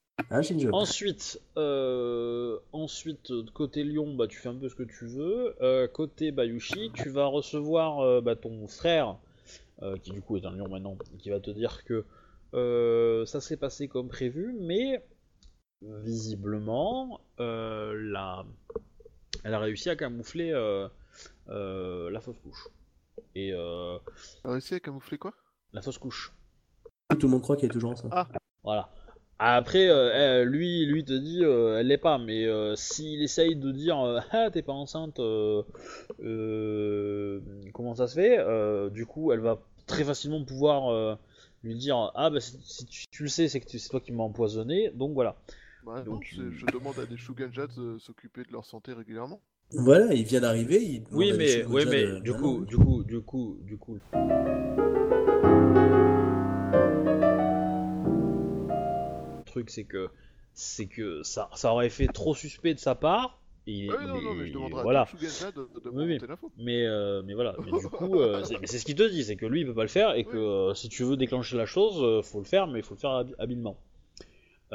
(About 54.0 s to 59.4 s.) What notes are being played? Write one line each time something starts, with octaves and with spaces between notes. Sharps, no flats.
D2 C3 E3 D#5 F5
D5 E5
C#5 D#5
G#4 A#4
G4 A4
A4 B4
G#4 A#4
G2 E3 G3 C4 F#4 G#4
F#4 G#4
F#4 G#4
F#2 D#3 F#3 C5 D5
C#5 D#5
D5 E5
E5 F#5
D#2 C#3 E3 G3
D#5 F5